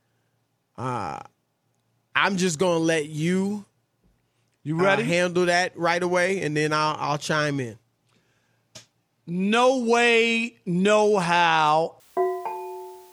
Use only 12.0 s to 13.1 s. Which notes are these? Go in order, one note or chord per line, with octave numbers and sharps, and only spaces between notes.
F#4 F5
A5